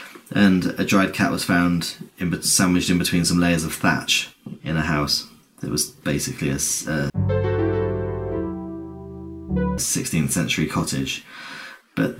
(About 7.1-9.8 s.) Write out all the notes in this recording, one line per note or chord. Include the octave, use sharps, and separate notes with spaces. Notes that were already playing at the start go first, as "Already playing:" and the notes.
A1 G2 D3 F#3
A4 C5
F#4 A4
E4 G4
F#4 A4
E2 C3 F#3 E4 G4
D2 D3 F#3
B4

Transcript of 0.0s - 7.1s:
and a dried cat was found in, sandwiched in between some layers of thatch in a house. It was basically a, a